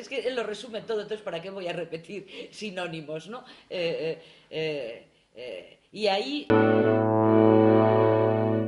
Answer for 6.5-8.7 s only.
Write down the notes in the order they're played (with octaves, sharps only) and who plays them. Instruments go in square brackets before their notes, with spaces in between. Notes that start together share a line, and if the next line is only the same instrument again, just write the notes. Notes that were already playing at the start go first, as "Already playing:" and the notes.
Already playing: [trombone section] A2 [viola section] B3 D4 F#4 A4
[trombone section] A2
[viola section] B3 F#4 D5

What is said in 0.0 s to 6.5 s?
es, que él lo resume todo, entonces ¿para qué voy a repetir sinónimos? ¿no? Eh, y ahí